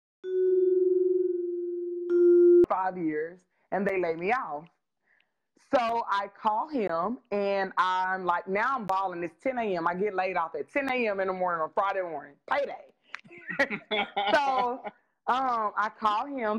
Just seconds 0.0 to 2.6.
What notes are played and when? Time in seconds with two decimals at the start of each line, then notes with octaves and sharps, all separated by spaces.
0.24 F#4
0.47 F4
2.10 F4